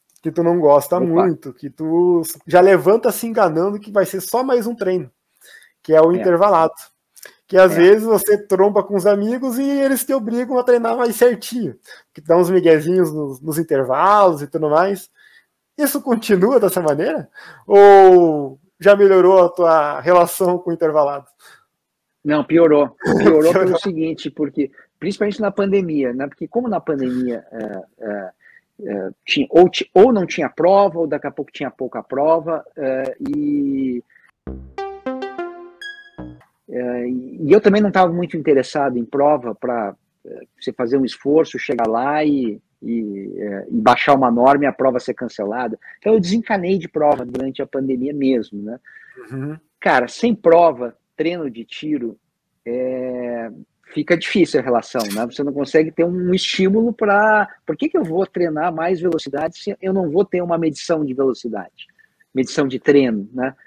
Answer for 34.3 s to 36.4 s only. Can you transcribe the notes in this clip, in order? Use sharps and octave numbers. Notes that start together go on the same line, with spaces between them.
C2
G4
C4
G4
F4
G#6
B1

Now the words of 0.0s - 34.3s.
que tu não gosta Opa. muito, que tu já levanta se enganando que vai ser só mais um treino, que é o é. intervalado. Que às é. vezes você tromba com os amigos e eles te obrigam a treinar mais certinho, que dá uns miguezinhos nos, nos intervalos e tudo mais. Isso continua dessa maneira? Ou já melhorou a tua relação com o intervalado? Não, piorou. Piorou pelo seguinte, porque principalmente na pandemia, né? Porque como na pandemia é, é, é, tinha, ou, ou não tinha prova, ou daqui a pouco tinha pouca prova, é, e,